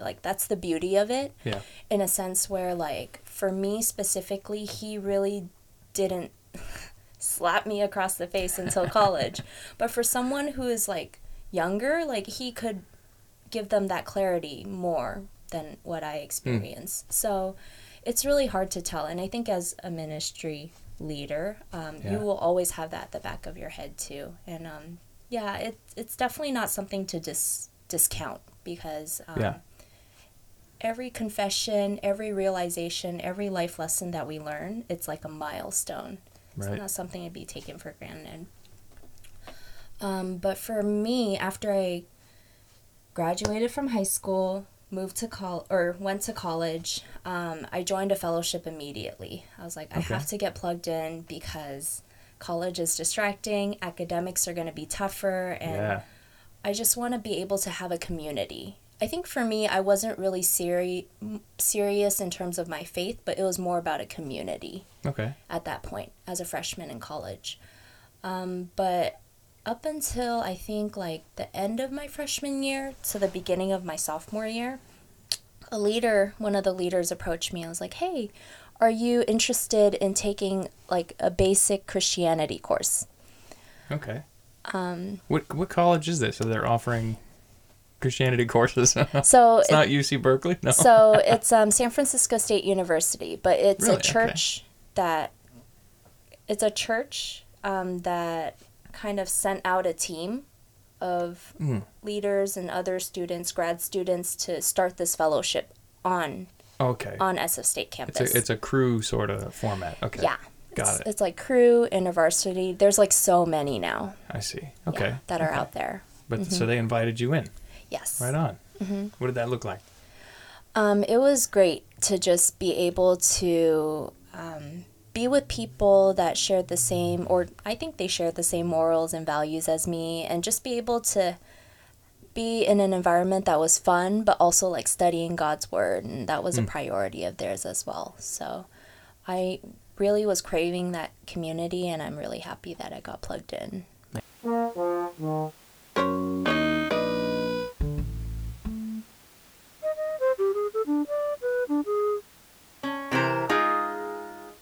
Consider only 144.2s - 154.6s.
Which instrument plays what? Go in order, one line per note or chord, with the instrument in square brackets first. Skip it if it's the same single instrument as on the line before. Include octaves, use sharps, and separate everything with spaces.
[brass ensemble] A#3
F3
D#3
[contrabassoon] F#2 [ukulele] C#4 [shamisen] A#4 C5 C#5
[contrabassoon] D#2 [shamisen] E3 C#5 D#5 [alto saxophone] D#4
[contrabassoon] A#1 [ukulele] D4 D#4 D#5 [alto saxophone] B4 [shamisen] D5
[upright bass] D3
A1
A3
[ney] D#5
D#5
C5
G4
G#4
A4
D4
D5
B4
D4
G#4
[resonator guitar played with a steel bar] C#4
C3 E3 A#4 C5
G#3 D#4 F4 G#4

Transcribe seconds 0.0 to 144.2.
Like, that's the beauty of it, Yeah. in a sense where, like, for me specifically, He really didn't slap me across the face until college. but for someone who is, like, younger, like, He could give them that clarity more than what I experienced. So it's really hard to tell. And I think as a ministry leader, um, Yeah. you will always have that at the back of your head too. And um, yeah, it, it's definitely not something to dis- discount because um, Yeah. every confession, every realization, every life lesson that we learn, it's like a milestone. It's not something to be taken for granted. Um, but for me, after I graduated from high school, moved to col or went to college, um, I joined a fellowship immediately. I was like, I have to get plugged in because college is distracting, academics are going to be tougher, and Yeah. I just want to be able to have a community. I think for me, I wasn't really seri- serious in terms of my faith, but it was more about a community Okay. at that point as a freshman in college. Um, but up until I think like the end of my freshman year to the beginning of my sophomore year, a leader, one of the leaders approached me. I was like, hey, are you interested in taking like a basic Christianity course? Okay. Um, What what college is this? So they're offering Christianity courses. So it's so not UC Berkeley. No. so it's um, San Francisco State University, but it's Really? a Okay. church that it's a church um, that kind of sent out a team of Mm. leaders and other students, grad students, to start this fellowship on okay. on SF State campus. It's a it's a Cru sort of format. Okay. yeah. Got it's, it. It's like Cru and varsity. There's like so many now. I see. yeah, Okay. that are Okay. out there. But so they invited you in. Yes. Right on. Mm-hmm. What did that look like? Um, it was great to just be able to um, be with people that shared the same, or I think they shared the same morals and values as me, and just be able to be in an environment that was fun, but also like studying God's word, and that was a priority of theirs as well. So I really was craving that community, and I'm really happy that I got plugged in my